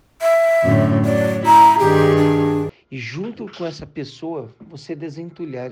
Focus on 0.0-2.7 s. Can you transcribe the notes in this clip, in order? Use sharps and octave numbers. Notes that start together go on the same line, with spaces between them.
E5
F#2 A2 D3
F#3 D5
E4 A#5
G2 D#3 G4 G#4
D4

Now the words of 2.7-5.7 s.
E junto com essa pessoa, você desentulhar